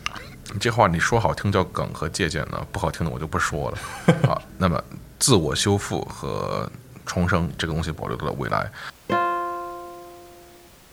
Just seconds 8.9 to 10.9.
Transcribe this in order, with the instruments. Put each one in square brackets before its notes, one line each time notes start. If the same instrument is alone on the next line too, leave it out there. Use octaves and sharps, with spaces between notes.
[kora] F4 C5